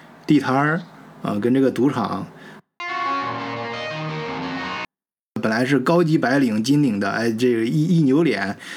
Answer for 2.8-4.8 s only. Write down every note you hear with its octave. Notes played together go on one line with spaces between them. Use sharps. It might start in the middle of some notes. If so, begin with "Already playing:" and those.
Already playing: F4
F#4
C#4
A#2
A#3
A#3
D#5
D#3
A#3
F2
F#3
D#4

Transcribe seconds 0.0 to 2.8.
地摊儿啊，跟这个赌场。